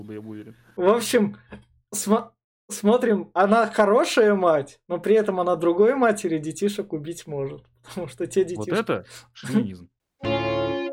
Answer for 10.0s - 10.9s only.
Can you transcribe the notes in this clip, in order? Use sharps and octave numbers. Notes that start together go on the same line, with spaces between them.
D2 A2 C#4 F4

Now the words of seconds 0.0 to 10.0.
бы, я уверен. В общем, смо- смотрим, она хорошая мать, но при этом она другой матери детишек убить может. Потому что те детишки... Вот это шовинизм.